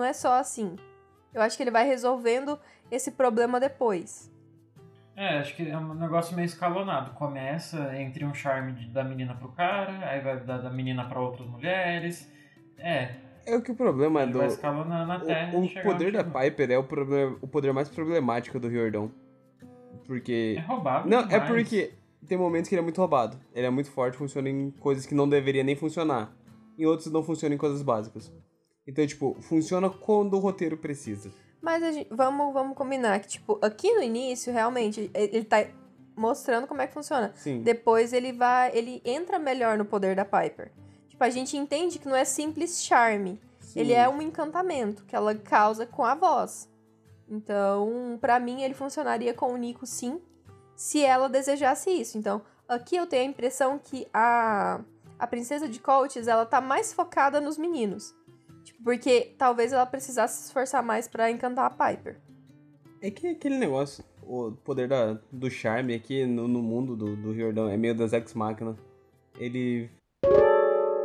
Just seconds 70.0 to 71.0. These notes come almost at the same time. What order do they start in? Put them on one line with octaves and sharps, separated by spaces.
C#5 F#4 G#4 D5 A4